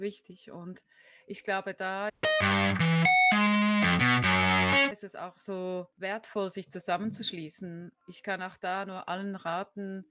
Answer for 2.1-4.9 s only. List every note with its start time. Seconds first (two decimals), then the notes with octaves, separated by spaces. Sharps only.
2.25 D#5
2.41 G2
2.80 E3
3.06 F#5
3.32 G#3
3.82 F2
4.00 B2
4.23 F#2
4.73 C#4